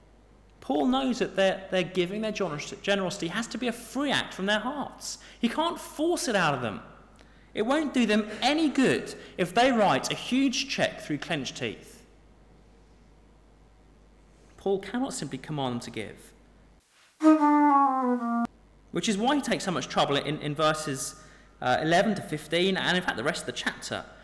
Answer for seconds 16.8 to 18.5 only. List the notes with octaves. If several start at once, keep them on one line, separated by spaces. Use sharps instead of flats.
D#4
D4
C#4
C4
B3
A#3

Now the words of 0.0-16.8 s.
Paul knows that their, their giving, their generosity, has to be a free act from their hearts. He can't force it out of them. It won't do them any good if they write a huge check through clenched teeth. Paul cannot simply command them to give,